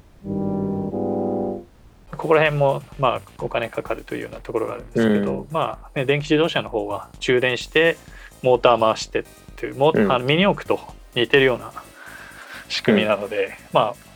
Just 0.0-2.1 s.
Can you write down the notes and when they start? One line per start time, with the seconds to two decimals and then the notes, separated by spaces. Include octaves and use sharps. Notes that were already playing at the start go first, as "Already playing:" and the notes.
0.23 G#1 G2 D#3 G3
0.90 G#2 G3 B3 F4 G#4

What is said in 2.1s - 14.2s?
ここら辺もまあお金かかるというようなところがあるんですけど、うんまあ、ね、電気自動車の方は充電してモーター回してっていうモーうんあのミニ四駆と似てるような仕組みなので、まあ